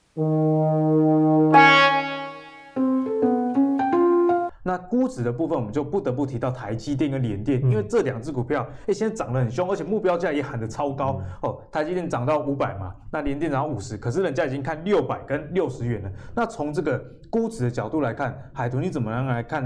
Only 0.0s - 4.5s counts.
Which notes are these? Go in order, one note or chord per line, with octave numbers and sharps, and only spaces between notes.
D#3
C#4 G#5
C4
A4
B3
C#4
G5
F4
F5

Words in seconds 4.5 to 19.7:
那估值的部分，我们就不得不提到台积电跟联电，因为这两只股票，哎，现在涨得很凶，而且目标价也喊得超高哦。台积电涨到五百嘛，那联电涨到五十，可是人家已经看六百跟六十元了。那从这个估值的角度来看，海豚你怎么样来看？